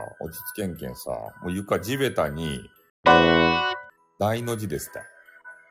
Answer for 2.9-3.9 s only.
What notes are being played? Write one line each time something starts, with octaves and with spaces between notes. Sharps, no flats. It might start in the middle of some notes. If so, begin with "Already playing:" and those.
E2 F#4 C5 D5 F#5 B5 F#6